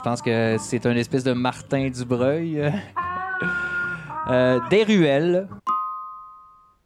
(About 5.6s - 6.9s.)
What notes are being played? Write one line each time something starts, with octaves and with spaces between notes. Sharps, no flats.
C6 D#6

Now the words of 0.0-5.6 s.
pense que c'est un espèce de Martin Dubreuil. Euh, des ruelles,